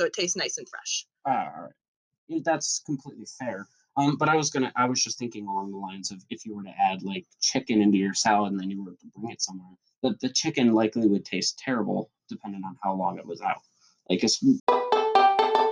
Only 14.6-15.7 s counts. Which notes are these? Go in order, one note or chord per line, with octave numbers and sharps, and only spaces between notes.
B4
A4
G4
A4
A4